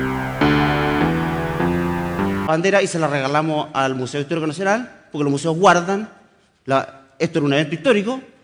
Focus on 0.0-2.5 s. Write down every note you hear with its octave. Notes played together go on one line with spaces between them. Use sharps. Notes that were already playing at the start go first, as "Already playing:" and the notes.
Already playing: C2 C3
D2 D3
E2 E3
F2 F3
G2 G3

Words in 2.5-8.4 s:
bandera y se la regalamos al Museo Histórico Nacional, porque los museos guardan, esto era un evento histórico,